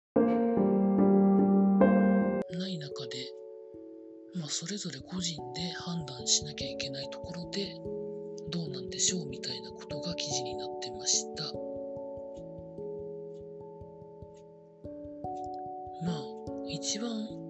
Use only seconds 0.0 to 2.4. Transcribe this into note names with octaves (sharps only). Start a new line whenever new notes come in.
A#3 C5
G3
G3
G3
A#3 C5
G3